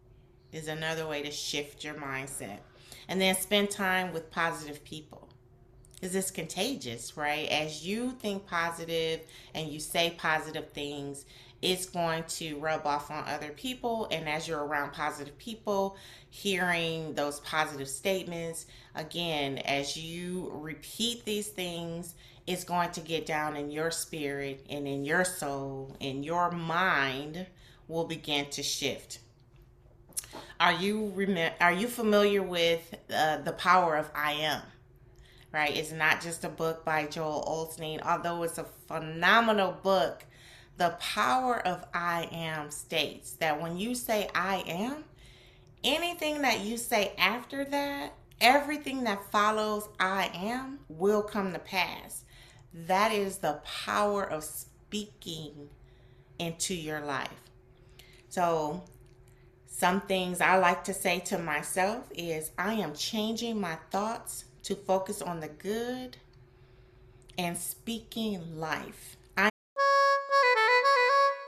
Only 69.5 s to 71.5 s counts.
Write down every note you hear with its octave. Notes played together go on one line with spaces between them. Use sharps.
C#5
C#5
B4
A4
B4
C#5
B4
C#5